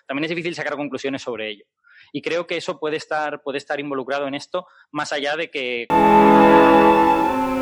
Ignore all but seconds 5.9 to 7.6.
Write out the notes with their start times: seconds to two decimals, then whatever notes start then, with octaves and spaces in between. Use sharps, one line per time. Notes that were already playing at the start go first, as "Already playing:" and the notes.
Already playing: E3 G#3 C#4 A5
7.21 F#3 C4